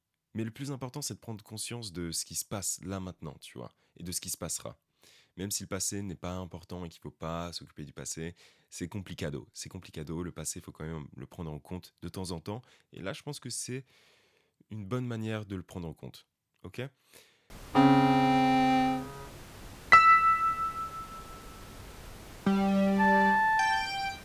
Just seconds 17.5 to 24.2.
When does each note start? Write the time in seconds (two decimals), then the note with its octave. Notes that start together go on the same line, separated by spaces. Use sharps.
17.75 C#3 C4
19.92 E6 B6
22.46 G3
22.99 A5
23.59 G5